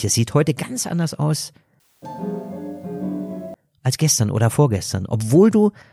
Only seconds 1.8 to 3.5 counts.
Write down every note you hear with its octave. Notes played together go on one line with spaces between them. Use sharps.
C3 D#3 A#3 C5 D5 A5
F3 G3 A3 B3 D#4 G#4
D4 C#5 F5
C#3 F3 D4 G#4
D3 F#3 B3 D4 E4
F4 C#5 E5